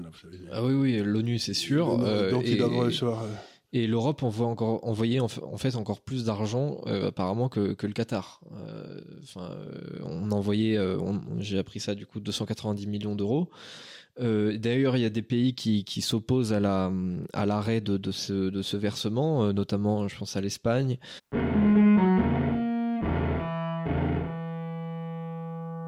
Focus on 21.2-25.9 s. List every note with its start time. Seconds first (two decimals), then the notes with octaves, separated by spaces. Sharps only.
21.33 E1 E2 C#3 A#3
21.54 G#3
21.76 G#3
21.97 F#3
22.18 E1 E2 C#3 A#3
23.02 E1 E2 C#3 E3
23.86 E1 E2 C#3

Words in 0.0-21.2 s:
Là, vous savez. Ah oui, oui, l'ONU, c'est sûr. Euh, donc ils doivent recevoir. Et l'Europe envoie encore envoyer en fait encore plus d'argent apparemment que, que le Qatar. Enfin, on a envoyé, j'ai appris ça du coup 290 millions d'euros. Euh, D'ailleurs, il y a des pays qui, qui s'opposent à la à l'arrêt de, de, ce, de ce versement, euh, notamment, je pense à l'Espagne.